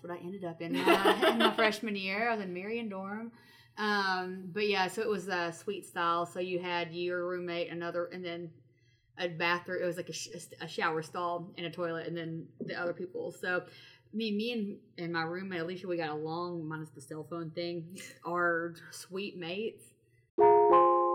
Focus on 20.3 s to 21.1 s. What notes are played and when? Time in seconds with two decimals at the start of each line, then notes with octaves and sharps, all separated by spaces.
20.38 F4 G#4 F5 A#5
20.70 F4 C5 G#5 C6